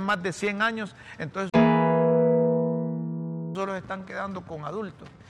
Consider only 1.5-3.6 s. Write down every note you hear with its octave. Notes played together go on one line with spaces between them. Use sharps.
E3 A#3 G#4 B4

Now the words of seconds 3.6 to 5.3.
solo están quedando con adultos.